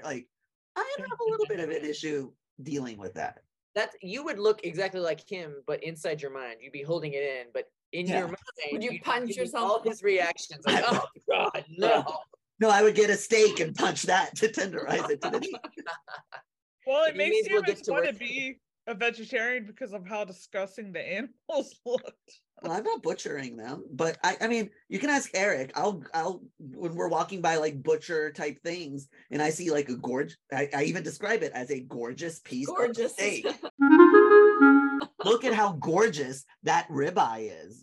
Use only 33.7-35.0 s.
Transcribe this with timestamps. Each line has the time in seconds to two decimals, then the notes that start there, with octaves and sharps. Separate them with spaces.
33.81 C#4
33.89 D#4
33.98 F4
34.14 G#4
34.30 G#4
34.60 C#4